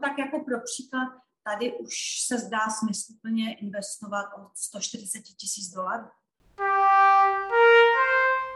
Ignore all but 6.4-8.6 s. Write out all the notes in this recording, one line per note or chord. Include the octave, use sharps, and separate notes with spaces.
G4
A#4
C5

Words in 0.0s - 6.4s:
tak jako pro příklad, tady už se zdá smysluplně investovat o 140 tisíc dolarů.